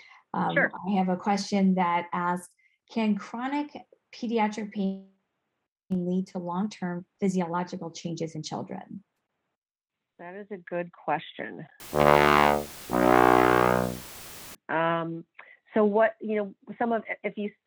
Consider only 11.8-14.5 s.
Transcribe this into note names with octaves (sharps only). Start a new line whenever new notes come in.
D2
B1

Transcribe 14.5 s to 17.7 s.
Um, so what you know some of if you